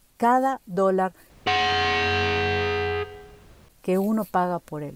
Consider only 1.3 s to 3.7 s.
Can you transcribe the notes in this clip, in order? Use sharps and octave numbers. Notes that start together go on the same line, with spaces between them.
G#4 F#5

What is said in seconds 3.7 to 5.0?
que uno paga por él.